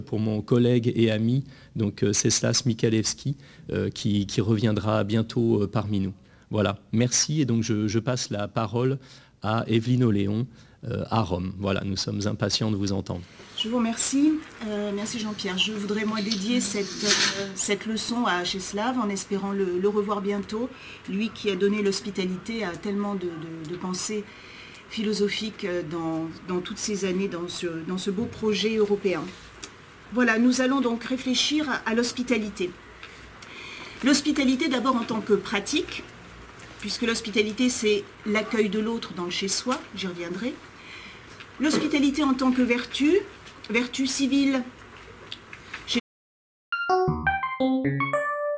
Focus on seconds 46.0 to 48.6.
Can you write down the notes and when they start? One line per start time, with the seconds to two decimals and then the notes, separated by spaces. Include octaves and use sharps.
46.72 F6
46.89 F#4
47.08 D#2
47.27 G5
47.43 C6
47.60 C4
47.85 C#3
48.00 C#6
48.13 D5